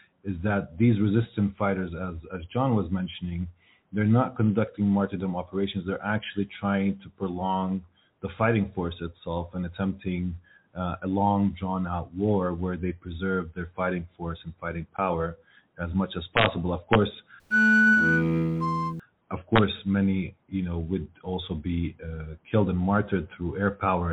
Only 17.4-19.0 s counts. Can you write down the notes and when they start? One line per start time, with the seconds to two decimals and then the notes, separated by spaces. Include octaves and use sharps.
17.52 A3 F#6
17.97 E2
18.61 C6